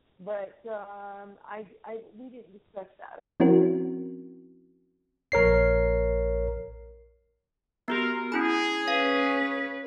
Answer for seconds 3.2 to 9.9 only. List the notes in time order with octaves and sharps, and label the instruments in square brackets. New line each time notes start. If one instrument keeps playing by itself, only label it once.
[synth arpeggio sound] F3 C4 C#4 E4 F#4 A#4
[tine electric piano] A#1 A#4 C#5 C7
[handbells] B3 F#4 G4 [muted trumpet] A#4
[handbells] C#4 E4 B5 [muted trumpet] G#4
[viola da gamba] C#4 B4 [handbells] F5